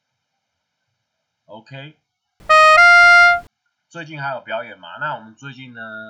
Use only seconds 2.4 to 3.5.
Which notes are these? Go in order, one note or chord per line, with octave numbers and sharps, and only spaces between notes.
D#5
F5